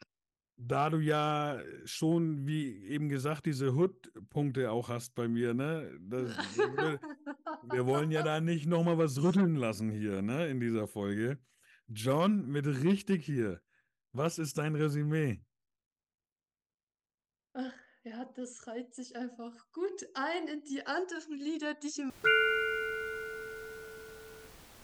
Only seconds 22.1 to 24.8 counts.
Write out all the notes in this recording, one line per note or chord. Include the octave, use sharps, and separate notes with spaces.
A4 F6 F#6 C7 D7 F7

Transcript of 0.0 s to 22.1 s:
da du ja schon, wie eben gesagt, diese Hood-Punkte auch hast bei mir, ne? Das, wir, wir wollen ja da nicht nochmal was rütteln lassen hier, ne, in dieser Folge. John mit richtig hier. Was ist dein Resümee? Ach, ja, das reiht sich einfach gut ein in die anderen Lieder, die ich in